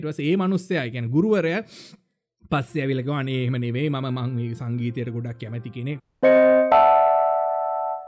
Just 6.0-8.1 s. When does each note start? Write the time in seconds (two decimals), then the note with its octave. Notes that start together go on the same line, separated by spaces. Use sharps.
6.23 C4 C5 D#5 C#7
6.72 D5 E5 F#5 A5 E6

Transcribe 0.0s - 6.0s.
ඉටවස ඒ මනුස්සය ගැන ගුරුවරය පස්ස ඇවිලක අනේ එහම නෙවේ ම මං සංගීතයට ගොඩක් කැමති කෙනෙක්.